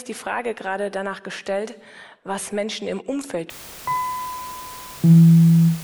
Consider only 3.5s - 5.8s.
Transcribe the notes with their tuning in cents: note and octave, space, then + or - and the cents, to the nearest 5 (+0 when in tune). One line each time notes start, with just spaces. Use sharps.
B5 +30
E3 +10